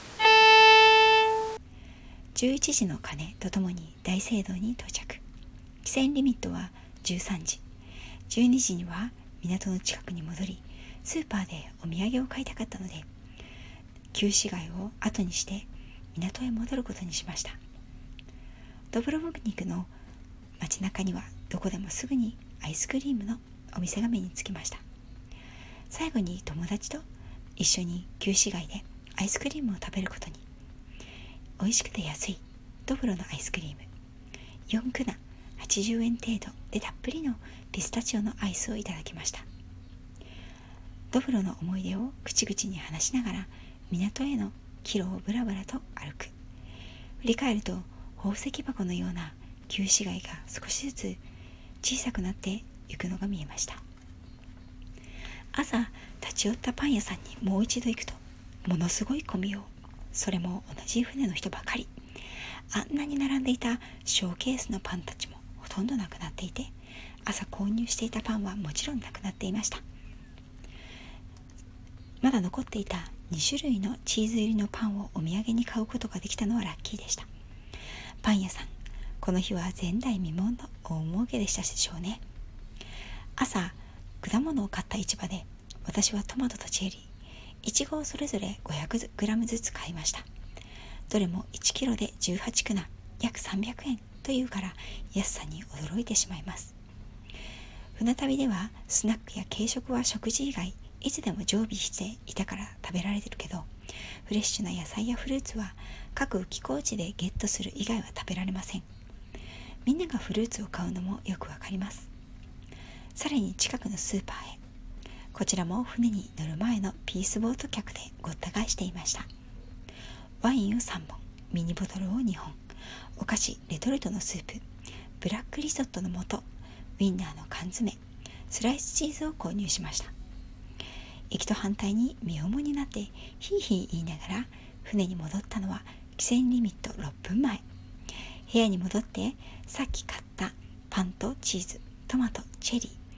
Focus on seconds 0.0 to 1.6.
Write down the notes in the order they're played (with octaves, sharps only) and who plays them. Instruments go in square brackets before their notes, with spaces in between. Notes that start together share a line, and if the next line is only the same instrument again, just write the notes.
[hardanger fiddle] A4